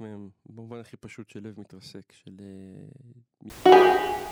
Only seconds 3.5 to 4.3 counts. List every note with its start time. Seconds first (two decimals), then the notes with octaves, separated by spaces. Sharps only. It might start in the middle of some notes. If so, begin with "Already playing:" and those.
3.65 F#4
3.72 G4 G#4